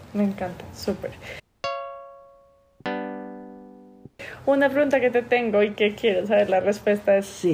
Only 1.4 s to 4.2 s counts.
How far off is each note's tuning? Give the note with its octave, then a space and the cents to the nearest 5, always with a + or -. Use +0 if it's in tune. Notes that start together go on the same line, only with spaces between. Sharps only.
C#5 +0 F5 -35
G3 +0 B3 +0 D4 +0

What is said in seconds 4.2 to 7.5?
Una pregunta que te tengo y que quiero saber la respuesta es, Sí.